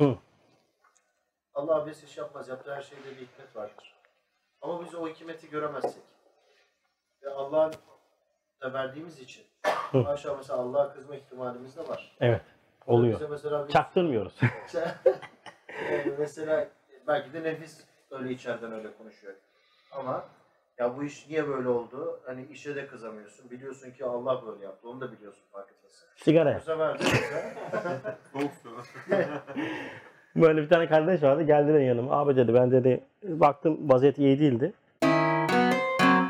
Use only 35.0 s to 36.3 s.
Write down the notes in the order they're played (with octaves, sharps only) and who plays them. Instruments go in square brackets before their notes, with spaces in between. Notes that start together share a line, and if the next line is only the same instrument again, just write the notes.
[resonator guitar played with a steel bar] D#3 C#4 E4
F#3 B3
C5
F#3 A#3 C4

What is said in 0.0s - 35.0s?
Hı. Allah abes iş yapmaz. Yaptığı her şeyde bir hikmet vardır. Ama biz o hikmeti göremezsek ve Allah'ın da verdiğimiz için maşallah mesela Allah'a kızma ihtimalimiz de var. Evet. Oluyor. Bize mesela bir- Çaktırmıyoruz. Yani mesela belki de nefis öyle içeriden öyle konuşuyor. Ama ya bu iş niye böyle oldu? Hani işe de kızamıyorsun. Biliyorsun ki Allah böyle yaptı. Onu da biliyorsun farkındasın. Sigara Bu sefer de. Böyle bir tane kardeş vardı. Geldiler yanıma. Abi dedi ben dedi baktım vaziyeti iyi değildi.